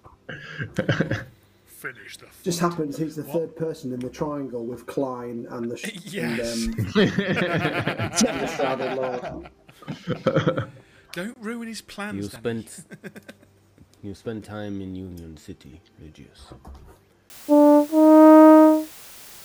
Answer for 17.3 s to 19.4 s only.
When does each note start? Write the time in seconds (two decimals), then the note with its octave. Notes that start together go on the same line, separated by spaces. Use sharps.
17.50 D4
17.92 D#4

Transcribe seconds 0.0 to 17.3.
Finish the. Just happens he's the third person in the triangle with Klein and the sh- Yes. and, um, and the Shrouded Don't ruin his plans. You spent you spent time in Union City, Edgius.